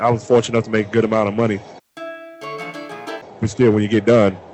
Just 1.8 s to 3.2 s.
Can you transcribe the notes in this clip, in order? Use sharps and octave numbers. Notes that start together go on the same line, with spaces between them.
E4
D3 A3 C#5
E3 F3 A3 D4
D4 E4 D5
A#2 F3 G#4
E4 G4 A4 A#4 D5 E5